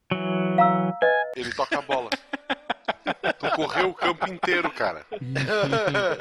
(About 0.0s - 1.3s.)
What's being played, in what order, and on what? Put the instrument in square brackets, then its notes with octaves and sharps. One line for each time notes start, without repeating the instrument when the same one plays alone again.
[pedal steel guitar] E3 F#3
[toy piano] F5 A#5 E6
[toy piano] B4 D#5 [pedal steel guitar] G#5